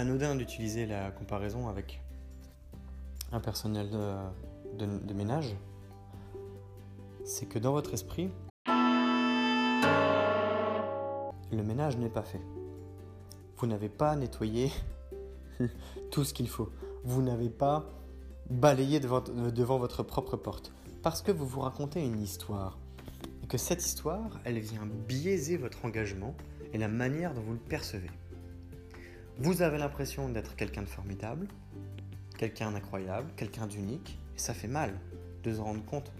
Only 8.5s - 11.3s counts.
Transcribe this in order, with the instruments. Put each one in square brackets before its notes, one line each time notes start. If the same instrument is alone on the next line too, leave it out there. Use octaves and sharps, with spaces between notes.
[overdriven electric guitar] B2 [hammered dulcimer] E4 E5 A5 [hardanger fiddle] A4
[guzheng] G2 D#3 G4 [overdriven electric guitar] G#3 A3 [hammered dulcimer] C#4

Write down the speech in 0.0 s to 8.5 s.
anodin d'utiliser la comparaison avec un personnel de ménage. C'est que dans votre esprit,